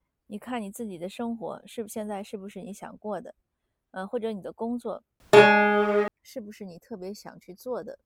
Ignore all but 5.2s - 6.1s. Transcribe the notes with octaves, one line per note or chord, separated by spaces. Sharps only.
G#3